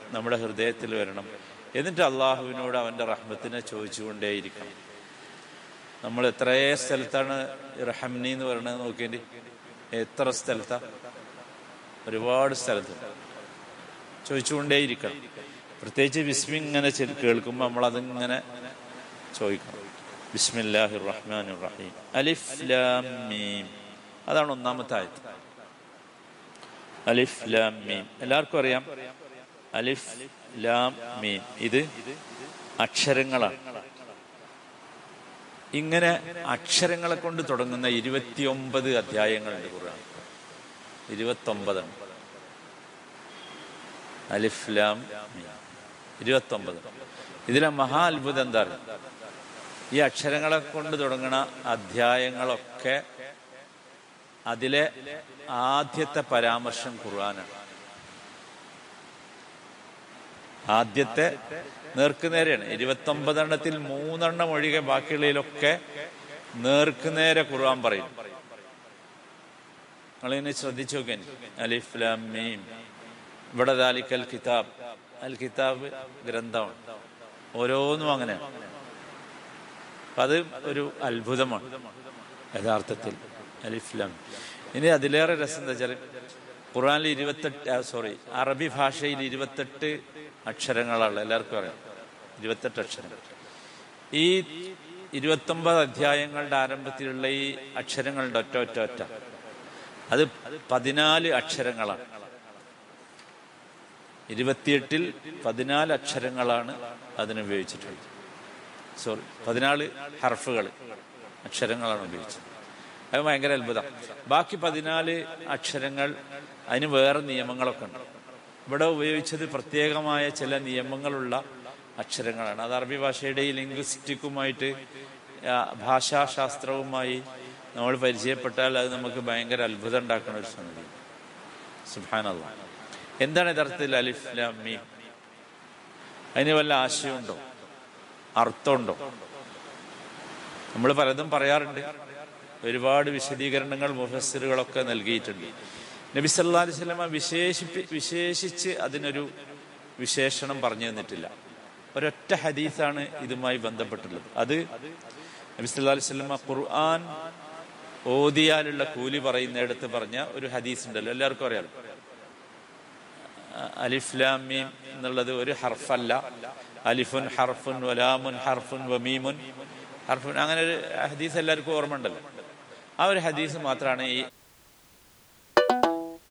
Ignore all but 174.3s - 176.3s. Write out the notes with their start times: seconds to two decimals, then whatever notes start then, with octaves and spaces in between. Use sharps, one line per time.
175.57 B4 D5
175.70 B3
175.83 E3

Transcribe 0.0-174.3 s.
നമ്മുടെ ഹൃദയത്തിൽ വരണം. എന്നിട്ട് അള്ളാഹുവിനോട് അവന്റെ റഹ്മത്തിനെ ചോദിച്ചുകൊണ്ടേയിരിക്കണം. നമ്മൾ എത്രയേ സ്ഥലത്താണ് റഹംനി എന്ന് പറയുന്നത് നോക്കേണ്ടി എത്ര സ്ഥലത്താ? ഒരുപാട് സ്ഥലത്ത്. ചോദിച്ചുകൊണ്ടേയിരിക്കണം. പ്രത്യേകിച്ച് വിസ്മി ഇങ്ങനെ കേൾക്കുമ്പോൾ നമ്മൾ അതിങ്ങനെ ചോദിക്കണം ബിസ്മില്ലാഹിർ റഹ്മാൻ റഹീം അലിഫ് ലാം മീം. അതാണ് ഒന്നാമത്തെ ആയത്. അലിഫ് ലാം മീം. എല്ലാവർക്കും അറിയാം? അലിഫ് ലാം മീം. ഇത് അക്ഷരങ്ങളാണ്. ഇങ്ങനെ അക്ഷരങ്ങളെ കൊണ്ട് തുടങ്ങുന്ന ഇരുപത്തിയൊമ്പത് അധ്യായങ്ങളുണ്ട് ഖുർആൻ. ഇരുപത്തൊമ്പതാണ്. അലിഫ് ലാം മീം. ഇരുപത്തൊമ്പത്. ഇതിലെ മഹാ അത്ഭുതം എന്താ പറയുക ഈ അക്ഷരങ്ങളെ കൊണ്ട് തുടങ്ങുന്ന അധ്യായങ്ങളൊക്കെ അതിലെ ആദ്യത്തെ പരാമർശം ഖുർആനാണ്. ആദ്യത്തെ നേർക്കുനേരെയാണ്. ഇരുപത്തൊമ്പതെണ്ണത്തിൽ മൂന്നെണ്ണം ഒഴികെ ബാക്കിയുള്ളതിലൊക്കെ നേർക്കുനേരെ ഖുർആൻ പറയും. നിങ്ങളിങ്ങനെ ശ്രദ്ധിച്ചു നോക്കാൻ അലിഫ്ലാം മീം. ഇവിടെ ദാലിക്കൽ കിതാബ് അൽ കിതാബ് ഗ്രന്ഥമാണ്. ഓരോന്നും അപ്പൊ അത് ഒരു അത്ഭുതമാണ്. യഥാർത്ഥത്തിൽ. അലിഫ്ലാം ഇനി അതിലേറെ രസം എന്താ വെച്ചാൽ ഖുറാനിൽ ഇരുപത്തെട്ട് സോറി അറബി ഭാഷയിൽ ഇരുപത്തെട്ട് അക്ഷരങ്ങളാണ്. എല്ലാവർക്കും അറിയാം. ഇരുപത്തെട്ട് അക്ഷരങ്ങൾ. ഈ ഇരുപത്തൊമ്പത് അധ്യായങ്ങളുടെ ആരംഭത്തിലുള്ള ഈ അക്ഷരങ്ങളുടെ ഒറ്റ ഒറ്റ ഒറ്റ. അത് പതിനാല് അക്ഷരങ്ങളാണ്. ഇരുപത്തിയെട്ടിൽ പതിനാല് അക്ഷരങ്ങളാണ് അതിന് ഉപയോഗിച്ചിട്ടുള്ളത്. സോറി പതിനാല് ഹർഫുകൾ അക്ഷരങ്ങളാണ് ഉപയോഗിച്ചത് അത് ഭയങ്കര അത്ഭുതം. ബാക്കി പതിനാല് അക്ഷരങ്ങൾ അതിന് വേറെ നിയമങ്ങളൊക്കെ ഉണ്ട്. ഇവിടെ ഉപയോഗിച്ചത് പ്രത്യേകമായ ചില നിയമങ്ങളുള്ള അക്ഷരങ്ങളാണ്. അത് അറബി ഭാഷയുടെ ഈ ലിംഗ്വിസ്റ്റിക്കുമായിട്ട് ഭാഷാശാസ്ത്രവുമായി നമ്മൾ പരിചയപ്പെട്ടാൽ അത് നമുക്ക് ഭയങ്കര അത്ഭുതം ഉണ്ടാക്കുന്ന ഒരു സംഗതി സുബാനല്ല എന്താണ് യഥാർത്ഥത്തിൽ അലിഫ് ലാം മീം? അതിന് വല്ല ആശയമുണ്ടോ? അർത്ഥമുണ്ടോ? നമ്മൾ പലതും പറയാറുണ്ട്. ഒരുപാട് വിശദീകരണങ്ങൾ മുഫസ്സിറുകളൊക്കെ നൽകിയിട്ടുണ്ട്. നബി സല്ലാ അലൈഹി വിശേഷിപ്പി വിശേഷിച്ച് അതിനൊരു വിശേഷണം പറഞ്ഞു തന്നിട്ടില്ല. ഒരൊറ്റ ഹദീസാണ് ഇതുമായി ബന്ധപ്പെട്ടുള്ളത്. അത് നബി സല്ലാ അലൈഹി സ്വലമ ഖുർആൻ ഓതിയാലുള്ള കൂലി പറയുന്നിടത്ത് പറഞ്ഞ ഒരു ഹദീസ് ഉണ്ടല്ലോ എല്ലാവർക്കും അറിയാലോ? അലിഫ്ലാം മീം എന്നുള്ളത് ഒരു ഹർഫല്ല. അലിഫുൻ ഹർഫുൻ വലാമുൻ ഹർഫുൻ വമീമുൻ ഹർഫുൻ. അങ്ങനെ ഒരു ഹദീസ് എല്ലാവർക്കും ഓർമ്മ ഉണ്ടല്ലോ ആ ഒരു ഹദീസ് മാത്രമാണ് ഈ